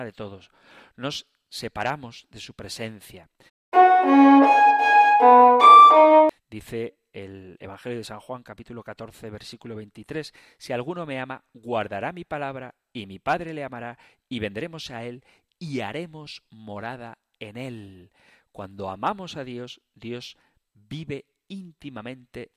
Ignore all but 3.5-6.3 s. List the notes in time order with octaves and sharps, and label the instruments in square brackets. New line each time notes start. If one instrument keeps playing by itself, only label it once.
[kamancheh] F#4
C#4
G#5
G#5
B3
D6
D#4